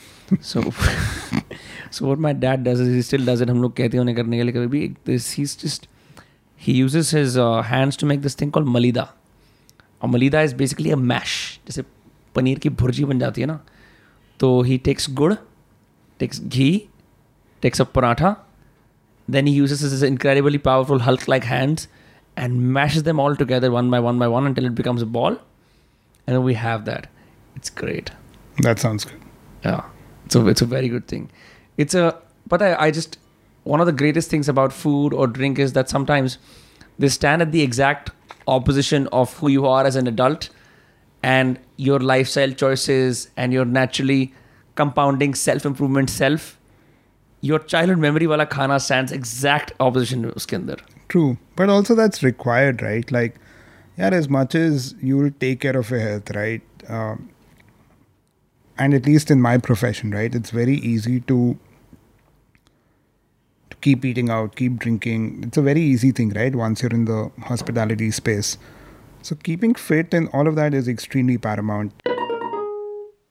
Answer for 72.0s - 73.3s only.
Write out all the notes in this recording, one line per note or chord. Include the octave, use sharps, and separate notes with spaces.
B4
A#5
A#4
A#5
G#4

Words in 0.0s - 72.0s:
so so what my dad does is still does it हम लोग कहते हैं उन्हें करने के लिए कभी भी। This he is just he uses his hands to make this thing called malida और malida is basically a mash जैसे पनीर की भुर्जी बन जाती है ना। तो he takes gur takes ghee takes a paratha then he uses his incredibly powerful hulk like hands and mashes them all together one by one by one until it becomes a ball and then we have that it's great that sounds good yeah, so it's a very good thing. It's a but I, I just one of the greatest things about food or drink is that sometimes they stand at the exact opposition of who you are as an adult and your lifestyle choices and your naturally compounding self improvement self. Your childhood memory wala khana stands exact opposition uske andar. True, but also that's required, right? Like, yeah, as much as you'll take care of your health, right? Um, and at least in my profession, right, it's very easy to to keep eating out, keep drinking. It's a very easy thing, right? Once you're in the hospitality space, so keeping fit and all of that is extremely paramount.